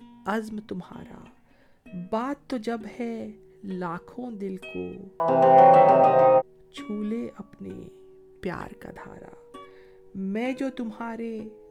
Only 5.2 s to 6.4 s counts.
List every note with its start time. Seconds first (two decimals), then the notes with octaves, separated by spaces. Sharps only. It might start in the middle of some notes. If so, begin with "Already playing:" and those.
Already playing: E3
5.28 C3
5.42 C3
5.58 F#3
5.73 D#3 E5
5.89 C3
6.04 C3 D#5
6.19 D#3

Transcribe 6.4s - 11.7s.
چھولے اپنے پیار کا دھارا۔ میں جو تمہارے